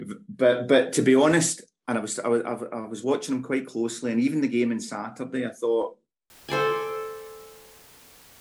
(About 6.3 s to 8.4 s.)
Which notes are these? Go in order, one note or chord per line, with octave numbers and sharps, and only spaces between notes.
A4 C5 D5 G#5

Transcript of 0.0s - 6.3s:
but but to be honest, and I was I was I was watching him quite closely, and even the game on Saturday, I thought